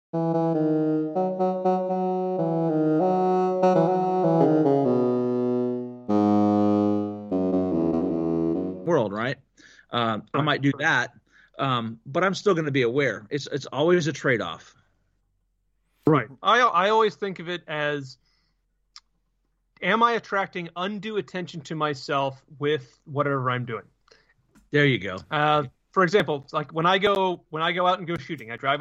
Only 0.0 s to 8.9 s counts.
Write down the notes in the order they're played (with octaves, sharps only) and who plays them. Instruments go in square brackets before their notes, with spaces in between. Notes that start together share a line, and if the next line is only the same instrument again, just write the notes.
[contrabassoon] E3
E3
D#3
F#3
F#3
F#3
F#3
E3
D#3
F#3
F#3
E3
F#3
E3
C#3
D#3
C#3
B2
G#2
F#2
F#2
E2
E2
F#2
E2
F#2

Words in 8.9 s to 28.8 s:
world, right? Uh, I might do that, um, but I'm still going to be aware. It's it's always a trade off. Right. I I always think of it as am I attracting undue attention to myself with whatever I'm doing? There you go. Uh, for example, like when I go when I go out and go shooting, I drive